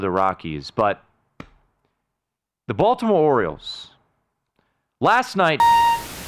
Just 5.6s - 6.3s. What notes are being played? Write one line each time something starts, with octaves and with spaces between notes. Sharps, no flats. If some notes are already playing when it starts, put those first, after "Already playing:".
Already playing: A#5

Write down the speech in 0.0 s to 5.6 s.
the Rockies. But the Baltimore Orioles. Last night,